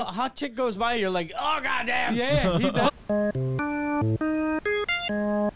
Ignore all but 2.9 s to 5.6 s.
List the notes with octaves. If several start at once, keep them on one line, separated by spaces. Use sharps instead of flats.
G#3
C3
D4
A2
D#4
G#4
F5
G#3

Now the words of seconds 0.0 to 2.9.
a hot chick goes by, you're like, oh goddamn. Yeah, he does.